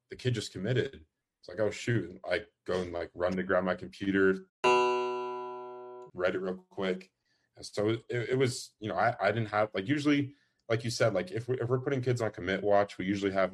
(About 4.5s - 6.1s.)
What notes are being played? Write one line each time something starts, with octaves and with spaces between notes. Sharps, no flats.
B2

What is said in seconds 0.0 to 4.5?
the kid just committed. It's like, oh shoot! And I go and like run to grab my computer,